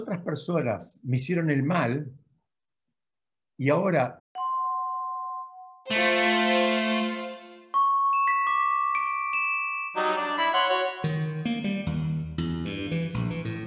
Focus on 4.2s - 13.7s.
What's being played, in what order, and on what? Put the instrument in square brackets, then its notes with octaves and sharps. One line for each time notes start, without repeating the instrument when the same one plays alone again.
[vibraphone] F#5 C6
[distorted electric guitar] A3 [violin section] F4 C5
[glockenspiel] C#6
E7
B6
D6
D7
E7
[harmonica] F#3 G3 D#4
D4 D5
E4 B5
C#5 F#5 C6
F#4 C#5
[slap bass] D#3
A#3
G3
D#2
E2
G2
E3
A#1
E3
A2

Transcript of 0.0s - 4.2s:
otras personas me hicieron el mal, y ahora